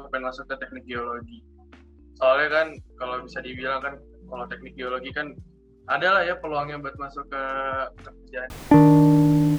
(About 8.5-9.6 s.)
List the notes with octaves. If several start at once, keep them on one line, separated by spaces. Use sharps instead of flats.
D#3 D4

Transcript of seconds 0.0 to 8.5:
pengen masuk ke teknik geologi. Soalnya kan kalau bisa dibilang kan kalau teknik geologi kan ada lah ya peluangnya buat masuk ke kerjaan